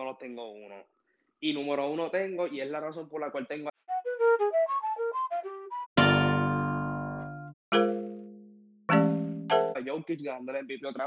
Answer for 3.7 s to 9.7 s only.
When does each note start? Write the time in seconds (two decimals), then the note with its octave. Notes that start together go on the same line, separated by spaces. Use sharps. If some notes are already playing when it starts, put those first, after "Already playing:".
3.88 F#5
4.05 B4
4.18 A#4
4.39 G#4
4.52 E5
4.67 C#6
4.82 A5
4.98 A#4
5.13 C6
5.31 F5
5.44 G4
5.71 B5
5.97 G1 D3 F4 A#4 D5
7.72 G#3 F4 G#4 A#4 C5 F5
8.89 E3 G#3 A3 C#4 G4 D5
9.50 G#4 A#4 C5 E5 F#5 A5